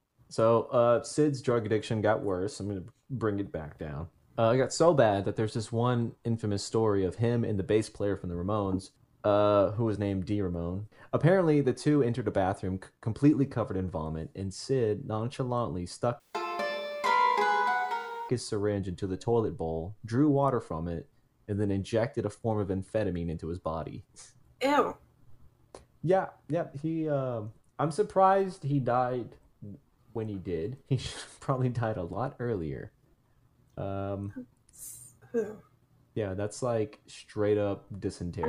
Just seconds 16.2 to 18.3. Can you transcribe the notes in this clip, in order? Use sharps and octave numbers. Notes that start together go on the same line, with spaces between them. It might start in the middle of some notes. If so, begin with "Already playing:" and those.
F4 A4
D5
A#4 B4 B5 C6
G#4 B4
F#5
A#4